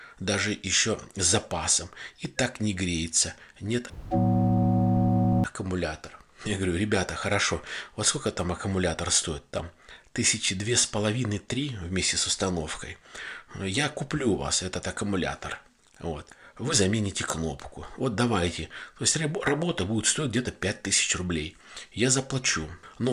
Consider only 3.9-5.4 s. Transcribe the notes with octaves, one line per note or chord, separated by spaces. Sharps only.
A2 F#3 B3